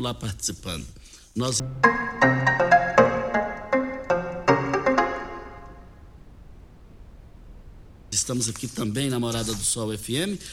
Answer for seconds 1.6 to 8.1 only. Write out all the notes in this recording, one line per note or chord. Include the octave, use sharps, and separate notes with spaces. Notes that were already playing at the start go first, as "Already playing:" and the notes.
Already playing: C3
A#3 G#5 C6
C3 G5 A#5
G5 A#5
F3
F5 G#5
A#2 G#4 C5
G#3
C4
F3
C#3 G4 A#4
G4
C4
F4 G#4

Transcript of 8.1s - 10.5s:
estamos aqui também na Morada do Sol FM